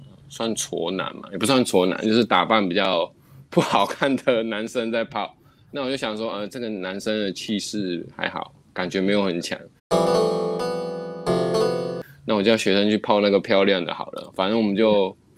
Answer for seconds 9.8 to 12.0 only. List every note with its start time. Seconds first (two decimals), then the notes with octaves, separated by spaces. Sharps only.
9.91 F2 E3 G3 E4
10.07 B3
10.15 A3
10.60 B3
11.27 D2 C3 F3
11.54 A3
11.61 B3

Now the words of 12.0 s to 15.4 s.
那我叫学生去泡那个漂亮的好了，反正我们就。